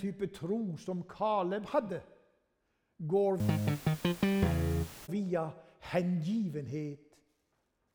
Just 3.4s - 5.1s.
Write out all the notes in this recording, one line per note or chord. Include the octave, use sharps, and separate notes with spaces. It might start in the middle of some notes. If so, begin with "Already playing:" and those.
Already playing: G#2
D#3
D3
D#3
F3
G3
E2 C#3